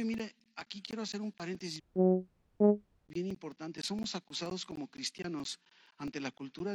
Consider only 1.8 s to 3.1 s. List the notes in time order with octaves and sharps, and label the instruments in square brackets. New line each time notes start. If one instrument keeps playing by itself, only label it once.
[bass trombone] F#3
G#3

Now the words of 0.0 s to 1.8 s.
mire, aquí quiero hacer un paréntesis